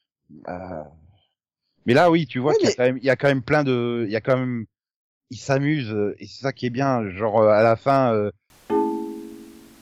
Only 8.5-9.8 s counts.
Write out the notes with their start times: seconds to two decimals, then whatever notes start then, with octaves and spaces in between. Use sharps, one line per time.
8.70 A3 A#3 C#4 E4 G#4 A5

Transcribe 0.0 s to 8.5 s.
euh, Mais là, oui, tu vois qu'il y a mais- quand même, il y a quand même plein de, il y a quand même, ils s'amusent euh, et c'est ça qui est bien. Genre euh, à la fin, euh,